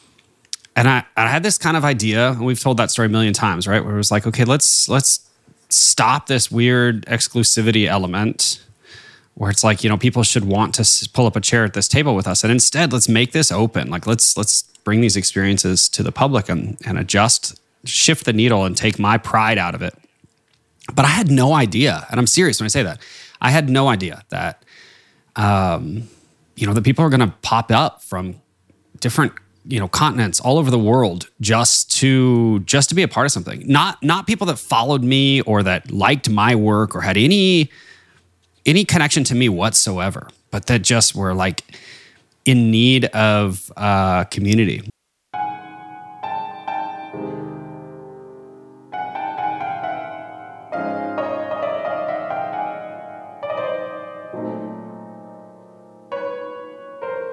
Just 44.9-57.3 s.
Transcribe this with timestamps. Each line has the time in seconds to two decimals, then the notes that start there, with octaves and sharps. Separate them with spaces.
45.34 F#5 G#5
46.23 G5 A5
46.68 G5 A5
47.13 F2 C3 D#3 G#3
48.92 F#5 G#5
49.15 G5 A5
49.38 F#5 G#5
49.60 F5 G5
49.83 E5 F#5
50.72 G#2 F3 G#3 C#4 D#5 F5
51.18 C#5 D#5
51.51 D#5
51.62 D5 E5
51.85 D#5 F5
52.08 E5 F#5
52.30 F5 G5
52.53 F#5 G#5
53.43 D5
53.50 D#5
53.57 C5 D5
54.33 A#2 F#3 A3 C4 D#4
56.12 B4 C#5
57.02 A#4 C5